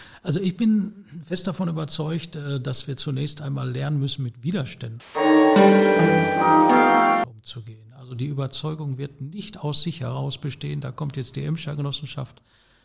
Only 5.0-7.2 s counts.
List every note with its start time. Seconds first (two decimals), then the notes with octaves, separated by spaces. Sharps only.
5.15 D3 D#3 C#5 A#5
5.56 G3 B4 G5
5.96 F#2 E3
6.37 F3 G3 D#4
6.69 A3 B3 F5 G5